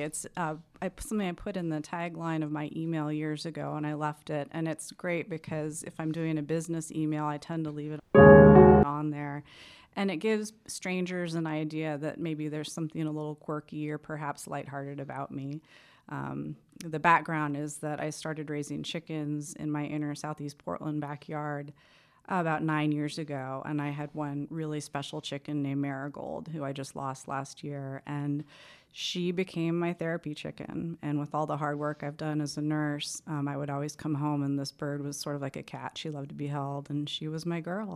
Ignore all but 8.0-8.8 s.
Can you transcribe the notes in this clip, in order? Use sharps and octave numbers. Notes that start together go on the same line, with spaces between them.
D#2 C#3 G#3 G#4 C#5
F#4